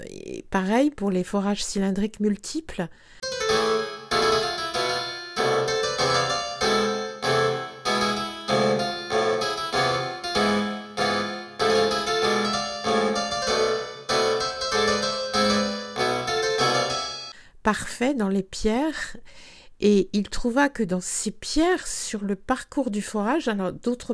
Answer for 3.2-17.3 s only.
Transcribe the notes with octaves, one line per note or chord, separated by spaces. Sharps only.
C5
B4
A4
A2 E3 A3 E4 G#4
E2 B2 A3 E4 F4
E4 G#4
E4 G#4
F4
E4
B2 B3 E4 F4
F4
C2 B2 A3 E4
A4 C5
B4 D5
E2 C3 E3 B3 C5 E5
E5
D5 F5
D5 F5
B2 G#3 C4 E4 A4 C5
E2 C3 E3 A3 E4
B2 G#3 B3 E4 G#4
E4 G#4
E4
D2 C3 F3 G#3
F4
B1 A2 F3
E4 G#4
E4
E2 C3 E3 B3 F4
F4
G#2 E3 G#3 B3 E4
G#2 E3 B3 F4
A1 G#2 F3 A3 E4
G#4
F4
E4 G#4
F4 A4
B2 G#3 D4
E5
D5 F5
A1 A2 F3 G#3
D5 F5
D5 F5
C5
B1 B2 A3 B4 D5
B2 A3 C4 E4 B4 D5
C5 E5
C5 E5
G#2 G#3 D4 A4 C5
B4 D5
C5 E5
G#2 G#3 C4 E4 C5 E5
E5
B4 D5
B1 B2 B3 E4
F4 A4
A4 C5
C2 B2 B3 E4 E5 G#5
D5 F5
E5 G#5